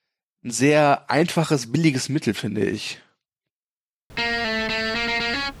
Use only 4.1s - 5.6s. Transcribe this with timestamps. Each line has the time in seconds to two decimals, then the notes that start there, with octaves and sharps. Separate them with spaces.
4.18 A#3
4.44 A3
4.69 A3
4.95 A#3
5.08 A#3
5.20 A#3
5.34 C#4